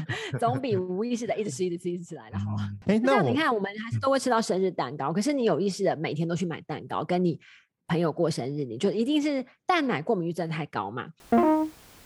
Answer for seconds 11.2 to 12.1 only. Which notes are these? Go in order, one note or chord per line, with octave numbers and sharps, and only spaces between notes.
A#3
F4
D#4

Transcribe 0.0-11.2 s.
总比无意识的一直吃、一直吃、一直吃来的好。哎，那你看，我们还是都会吃到生日蛋糕，可是你有意识的每天都去买蛋糕，跟你朋友过生日，你就一定是蛋奶过敏率真的太高嘛？